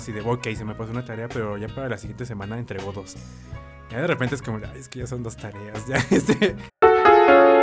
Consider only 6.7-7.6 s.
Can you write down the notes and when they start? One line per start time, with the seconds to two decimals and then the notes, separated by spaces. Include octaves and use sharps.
6.82 F#4 A4
7.05 F4 G#4
7.28 C#4 F4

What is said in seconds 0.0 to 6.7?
Así de, ok, se me pasó una tarea, pero ya para la siguiente semana entregó dos. Ya de repente es como, ay, es que ya son dos tareas, ya, este,